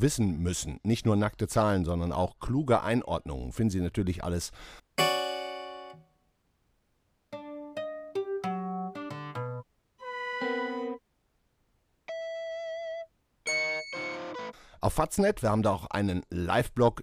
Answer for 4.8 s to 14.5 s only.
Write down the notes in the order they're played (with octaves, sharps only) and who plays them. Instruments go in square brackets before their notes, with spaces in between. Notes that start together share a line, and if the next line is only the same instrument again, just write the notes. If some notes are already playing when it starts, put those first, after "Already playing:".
[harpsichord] C#4 F#4 D5
[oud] D4
D#5
G4
F#3
D4
D3
B2
[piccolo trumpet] B4 [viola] B5
[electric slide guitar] B3 C4 [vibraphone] A#4
[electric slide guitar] E5
[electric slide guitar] A#4 D#5 [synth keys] C#7
[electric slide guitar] D#4 F4 C5
A3 B4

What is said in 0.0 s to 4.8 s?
wissen müssen. Nicht nur nackte Zahlen, sondern auch kluge Einordnungen. Finden Sie natürlich alles